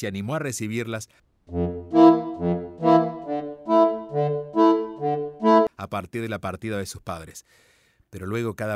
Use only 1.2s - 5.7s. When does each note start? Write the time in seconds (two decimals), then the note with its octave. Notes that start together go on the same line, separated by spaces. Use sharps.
1.50 F2
1.93 E3 A#3 E4
2.37 F2
2.80 E3 A#3 E4
3.24 D3
3.68 A3 E4
4.12 D3
4.56 A3 E4
4.99 D3
5.42 A3 E4